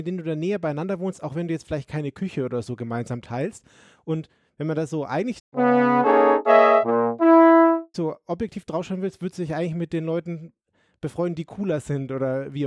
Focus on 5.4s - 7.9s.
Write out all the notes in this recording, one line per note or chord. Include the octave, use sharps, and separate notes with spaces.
C#3 B3
A#3 C#4 D#4 G#4 A4 C#5
A#3 G#4 C#5 D#5 E5
A#2
E4